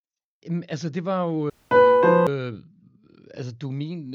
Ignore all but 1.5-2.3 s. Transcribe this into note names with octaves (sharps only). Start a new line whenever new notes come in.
A#2 B4
F3 C5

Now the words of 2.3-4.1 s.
Øh, altså, du min...